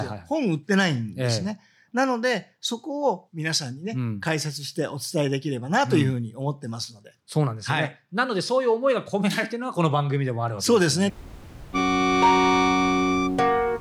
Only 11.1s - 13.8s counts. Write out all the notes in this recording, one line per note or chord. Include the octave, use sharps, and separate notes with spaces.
F#2 F#4 D6
A#5
A#3 F#4